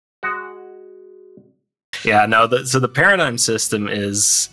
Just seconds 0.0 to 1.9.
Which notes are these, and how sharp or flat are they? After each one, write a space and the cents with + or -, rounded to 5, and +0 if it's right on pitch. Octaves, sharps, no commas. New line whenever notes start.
G#3 -10 F#4 +0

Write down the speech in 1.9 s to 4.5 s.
yeah, no. The, so the paradigm system is